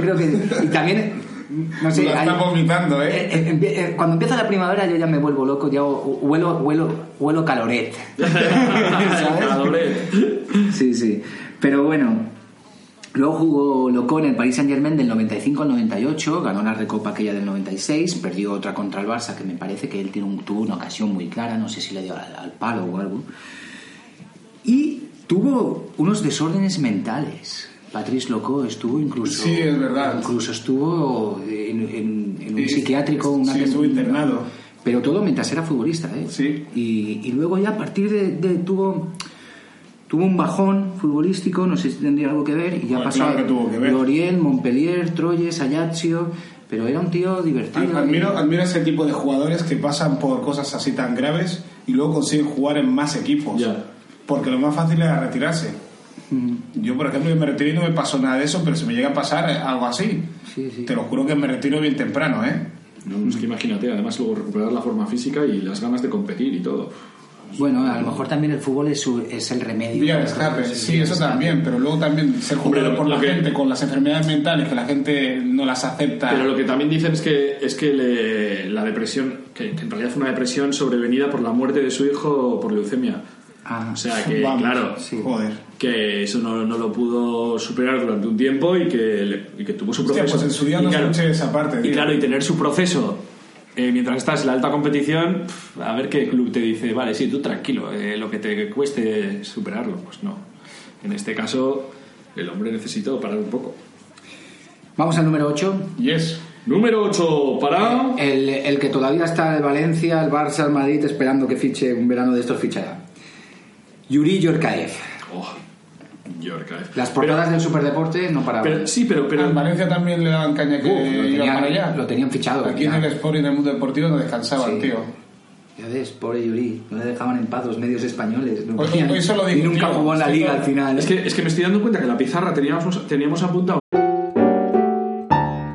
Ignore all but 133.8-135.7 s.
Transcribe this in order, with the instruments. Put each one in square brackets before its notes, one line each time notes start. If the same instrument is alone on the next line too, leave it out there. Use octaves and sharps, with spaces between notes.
[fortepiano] F3 F#4 F#5
G3 A#3 C#4 D4 F#4
A3 F#4 G4
D2 A5 A#5